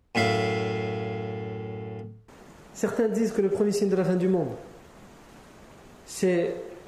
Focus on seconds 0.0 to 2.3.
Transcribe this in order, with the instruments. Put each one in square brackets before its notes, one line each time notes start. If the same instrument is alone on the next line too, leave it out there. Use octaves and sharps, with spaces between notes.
[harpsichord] F#2 A2 E5 F5